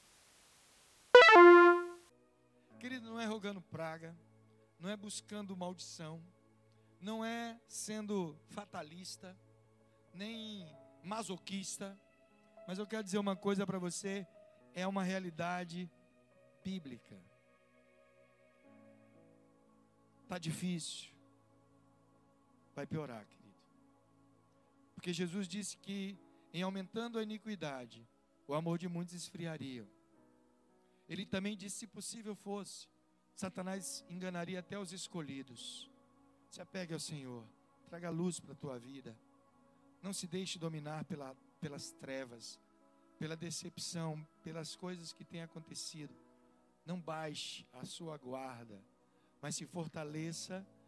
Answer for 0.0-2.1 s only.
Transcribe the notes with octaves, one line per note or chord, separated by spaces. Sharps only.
B4
E5
A4
F4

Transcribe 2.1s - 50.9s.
Querido, não é rogando praga, não é buscando maldição, não é sendo fatalista, nem masoquista, mas eu quero dizer uma coisa para você: é uma realidade bíblica. Está difícil. Vai piorar, querido. Porque Jesus disse que, em aumentando a iniquidade, o amor de muitos esfriaria. Ele também disse: se possível fosse, Satanás enganaria até os escolhidos. Se apegue ao Senhor, traga luz para a tua vida. Não se deixe dominar pela, pelas trevas, pela decepção, pelas coisas que têm acontecido. Não baixe a sua guarda mas se fortaleça,